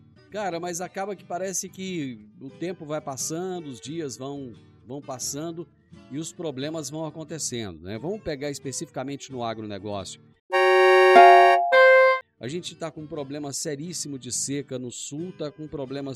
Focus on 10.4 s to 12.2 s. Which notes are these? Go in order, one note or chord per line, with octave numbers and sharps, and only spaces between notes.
F#4 C#5 G5 A#5
F5 G#5
C5